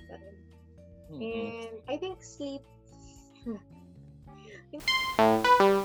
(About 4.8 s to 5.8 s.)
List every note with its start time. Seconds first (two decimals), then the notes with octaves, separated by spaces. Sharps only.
4.88 C6
5.19 A2
5.44 B4
5.60 G3